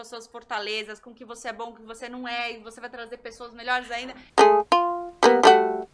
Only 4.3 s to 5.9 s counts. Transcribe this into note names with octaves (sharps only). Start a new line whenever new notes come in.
G#3 A3 G#4
F4
G3 A#3 B3
G3 A3 F#4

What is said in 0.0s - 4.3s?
as suas fortalezas, com o que você é bom, o que você não é, e você vai trazer pessoas melhores ainda,